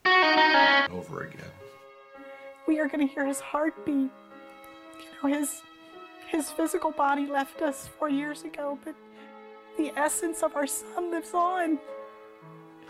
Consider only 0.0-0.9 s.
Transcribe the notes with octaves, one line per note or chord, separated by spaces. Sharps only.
F#4
D#4
D#4
C#4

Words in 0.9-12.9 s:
over again. We are going to hear his heartbeat. You know his his physical body left us four years ago but the essence of our son lives on.